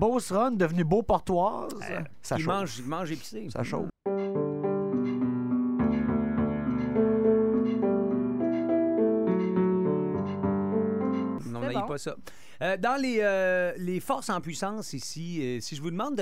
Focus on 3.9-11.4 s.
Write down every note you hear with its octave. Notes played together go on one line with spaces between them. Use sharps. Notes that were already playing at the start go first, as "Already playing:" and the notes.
G3
D3
G3
B2
B2
B2
D2
D2
D2
B2
A3
A3
B2
G3
B2
E4
E4
A3
F#3
F#3
D3
G2
G2
A3
C4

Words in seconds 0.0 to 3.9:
Beauceronne, devenu beau portoise. ça il chauffe. mange, il mange épicé. Ça chauffe.